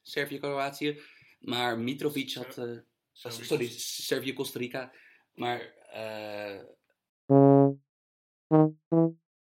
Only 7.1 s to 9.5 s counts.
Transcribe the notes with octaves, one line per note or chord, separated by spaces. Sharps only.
C#3
D#3
E3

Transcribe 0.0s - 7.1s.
Servië-Kroatië. Maar Mitrovic had... eh, Sorry. Servië-Costa Rica. Maar eh, eh,